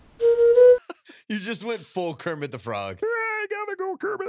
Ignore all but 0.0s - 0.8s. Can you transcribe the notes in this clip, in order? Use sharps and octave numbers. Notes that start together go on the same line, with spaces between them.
A#4
A#4
B4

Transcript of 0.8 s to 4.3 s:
You just went full Kermit the Frog. I gotta go, Kermit.